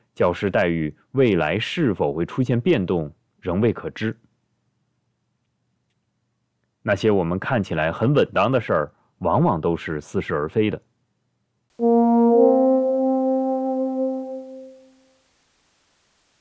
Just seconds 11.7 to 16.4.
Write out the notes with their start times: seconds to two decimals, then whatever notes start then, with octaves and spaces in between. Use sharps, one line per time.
11.81 A#3
12.34 C4
12.87 C4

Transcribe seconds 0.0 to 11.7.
教师待遇未来是否会出现变动？仍未可知。那些我们看起来很稳当的事儿，往往都是似是而非的。